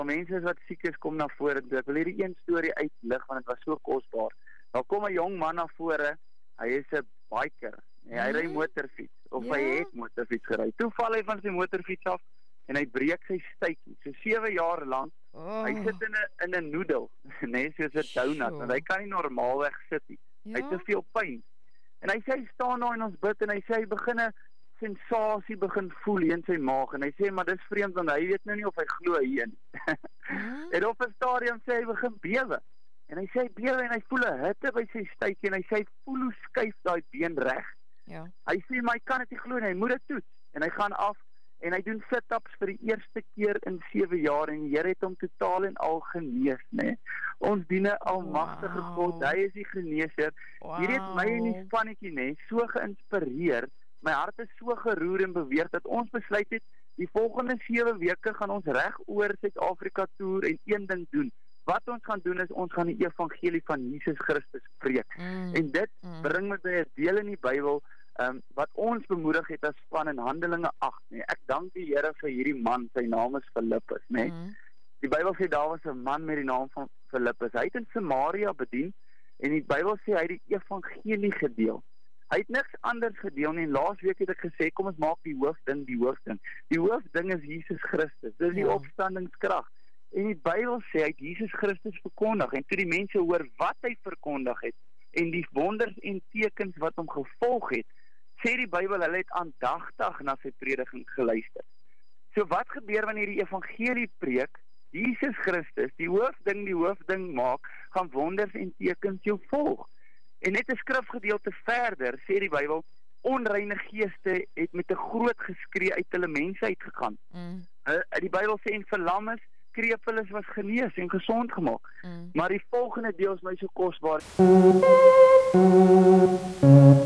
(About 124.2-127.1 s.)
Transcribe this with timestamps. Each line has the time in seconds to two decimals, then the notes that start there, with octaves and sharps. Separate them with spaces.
124.39 F#3
124.83 C5
125.54 F#3
126.63 C#3